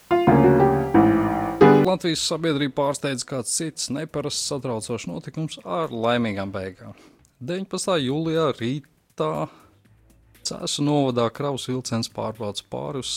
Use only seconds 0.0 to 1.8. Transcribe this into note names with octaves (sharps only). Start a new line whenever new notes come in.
F4
D2 C#3 F3 A#3 C#4 F4
F#4
G4
A1 G#2 E3
D3 G3 B3 D4 G#4